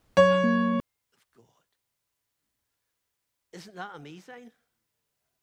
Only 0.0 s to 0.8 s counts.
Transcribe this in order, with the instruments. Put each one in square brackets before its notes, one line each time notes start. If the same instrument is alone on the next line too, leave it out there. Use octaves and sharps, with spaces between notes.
[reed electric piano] F#3 [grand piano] C#5
[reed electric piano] A#3